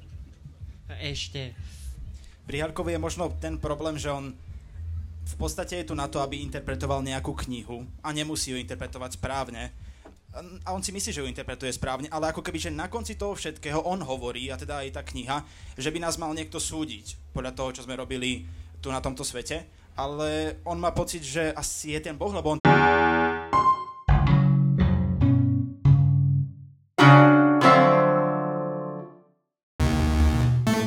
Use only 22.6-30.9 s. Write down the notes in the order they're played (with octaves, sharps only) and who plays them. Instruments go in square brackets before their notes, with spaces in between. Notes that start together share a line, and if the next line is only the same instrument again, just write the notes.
[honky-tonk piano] E2
C6
[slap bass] G1 C#2 E3
C#3 E3 F#3
C2 F2 G#2 F#3
G2 B2 C#4
G2 C#3
[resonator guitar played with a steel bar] C#3 C#4 D4 F#4 F5
D3 F3 F#3 C4 E5 F5
[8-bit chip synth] D#2 [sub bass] C3
[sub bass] D2
B2
[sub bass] A2 [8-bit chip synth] A3